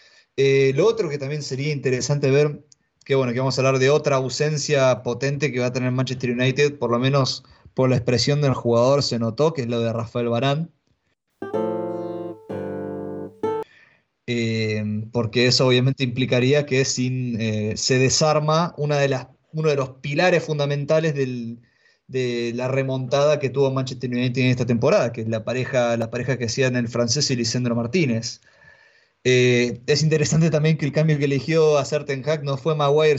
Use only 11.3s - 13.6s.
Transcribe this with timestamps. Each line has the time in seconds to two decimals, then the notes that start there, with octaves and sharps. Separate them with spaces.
11.42 G4
11.54 A2 F3 A4
12.49 G2 D3 F3
13.43 D#3 A4